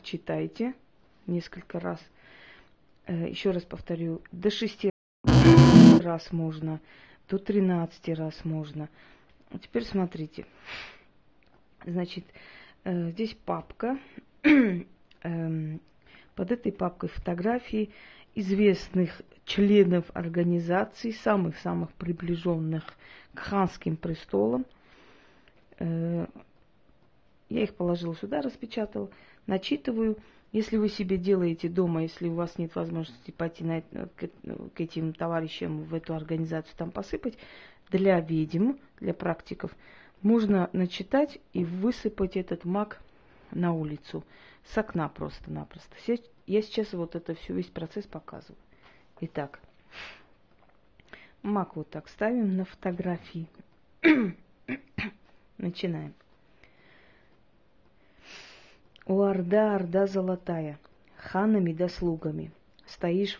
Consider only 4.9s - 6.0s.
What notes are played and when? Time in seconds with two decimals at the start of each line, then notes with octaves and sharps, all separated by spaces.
5.27 C2 B2
5.43 E4
5.56 C#2 C#3 B3
5.73 F3 A3 B3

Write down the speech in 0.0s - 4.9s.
читайте несколько раз. Э, еще раз повторю, до шести